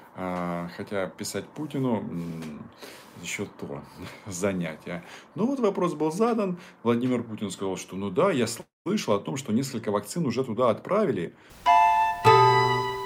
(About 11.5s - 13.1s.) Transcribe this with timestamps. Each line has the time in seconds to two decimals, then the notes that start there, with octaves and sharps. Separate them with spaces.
11.66 F5 A5 B5
12.25 B2 G4 A4 A5 B5 D#6